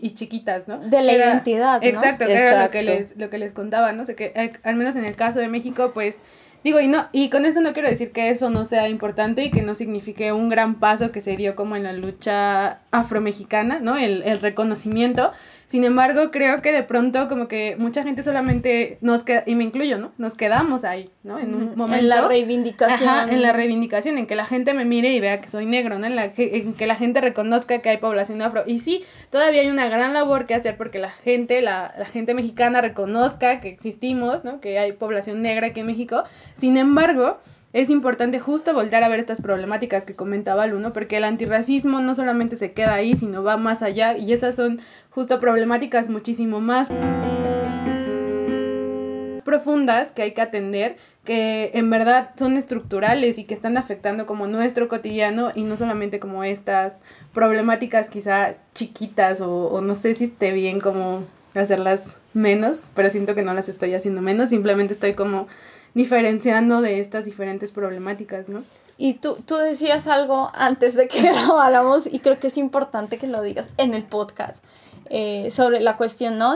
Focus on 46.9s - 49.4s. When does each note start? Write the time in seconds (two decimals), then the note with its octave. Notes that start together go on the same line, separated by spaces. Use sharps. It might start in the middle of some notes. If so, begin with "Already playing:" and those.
Already playing: F2 E3 B3 F4
47.02 F2
47.23 B3
47.44 B3
47.64 B3
47.86 C4
48.06 G#3
48.27 G#3
48.48 C4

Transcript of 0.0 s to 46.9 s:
y chiquitas, ¿no? De la Era- identidad, ¿no? Exacto, que era lo que, les, lo que les contaba, ¿no? O sea, que al, al menos en el caso de México, pues... Digo, y no, y con esto no quiero decir que eso no sea importante y que no signifique un gran paso que se dio como en la lucha afromexicana, ¿no? El, el reconocimiento. Sin embargo, creo que de pronto como que mucha gente solamente nos queda, y me incluyo, ¿no? Nos quedamos ahí, ¿no? En un momento. En la reivindicación. Ajá, en la reivindicación, en que la gente me mire y vea que soy negro, ¿no? En, la que, en que la gente reconozca que hay población afro. Y sí, todavía hay una gran labor que hacer porque la gente, la, la gente mexicana reconozca que existimos, ¿no? Que hay población negra aquí en México. Sin embargo, es importante justo voltear a ver estas problemáticas que comentaba Luno, porque el antirracismo no solamente se queda ahí, sino va más allá y esas son justo problemáticas muchísimo más